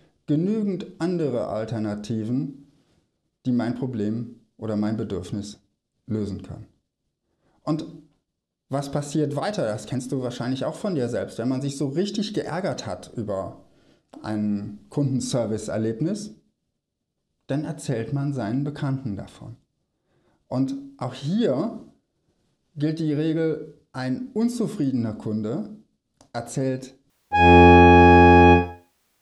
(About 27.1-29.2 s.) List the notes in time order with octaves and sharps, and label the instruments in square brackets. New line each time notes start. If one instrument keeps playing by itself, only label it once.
[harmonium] F2 G#5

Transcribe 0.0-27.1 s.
genügend andere Alternativen, die mein Problem oder mein Bedürfnis lösen können. Und was passiert weiter? Das kennst du wahrscheinlich auch von dir selbst. Wenn man sich so richtig geärgert hat über ein Kundenservice-Erlebnis, dann erzählt man seinen Bekannten davon. Und auch hier gilt die Regel, ein unzufriedener Kunde erzählt